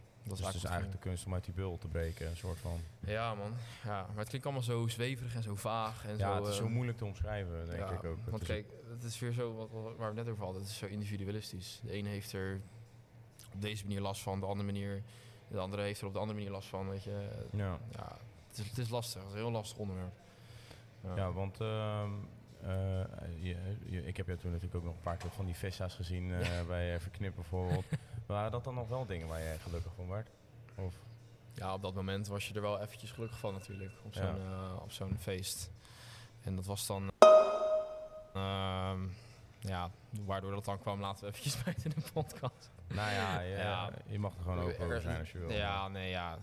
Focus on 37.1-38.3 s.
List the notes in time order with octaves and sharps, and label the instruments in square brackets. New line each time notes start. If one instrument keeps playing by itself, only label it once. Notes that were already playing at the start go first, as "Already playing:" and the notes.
[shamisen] D#5